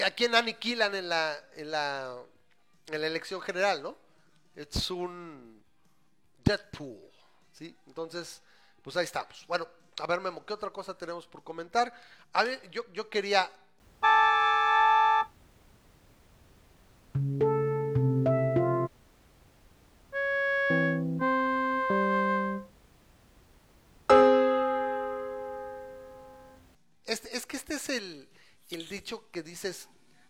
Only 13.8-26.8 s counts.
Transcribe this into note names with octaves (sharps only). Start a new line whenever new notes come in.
A4 G#5 A5 D6
C#3
A4
C3
E5
F4
C#5
E3 C4
C4 C5
G3
C4 G#4 E6